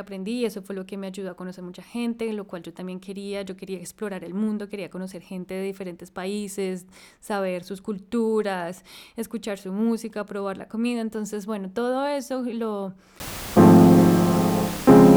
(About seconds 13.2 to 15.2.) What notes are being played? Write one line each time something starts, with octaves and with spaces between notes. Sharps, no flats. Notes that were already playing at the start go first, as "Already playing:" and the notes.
G#1 G#2 F3 A3 C4
C#3 F3 G#3 C4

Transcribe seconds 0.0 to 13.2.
aprendí eso fue lo que me ayudó a conocer mucha gente, lo cual yo también quería, yo quería explorar el mundo, quería conocer gente de diferentes países, saber sus culturas, escuchar su música, probar la comida, entonces bueno, todo eso lo